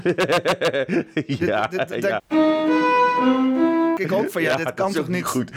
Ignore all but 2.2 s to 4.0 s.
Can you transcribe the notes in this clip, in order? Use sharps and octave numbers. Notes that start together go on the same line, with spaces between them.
D#4
B4
C4
E4